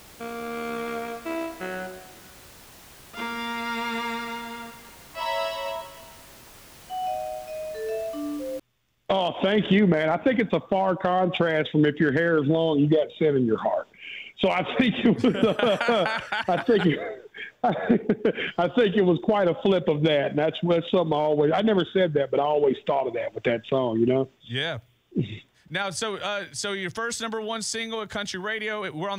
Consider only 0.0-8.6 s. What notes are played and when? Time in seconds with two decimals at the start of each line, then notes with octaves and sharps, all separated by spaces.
0.20 A#3
1.26 E4
1.60 F#3
3.14 A#3 F5
5.15 C#5 E5 A#5 B5
6.90 F#5
7.07 D#5
7.48 D#5
7.75 A4
7.89 E5
8.13 D4
8.39 C5